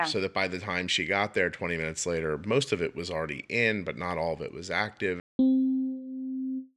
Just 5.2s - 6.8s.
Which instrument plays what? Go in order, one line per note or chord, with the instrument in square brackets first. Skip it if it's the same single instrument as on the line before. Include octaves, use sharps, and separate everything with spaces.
[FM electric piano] C4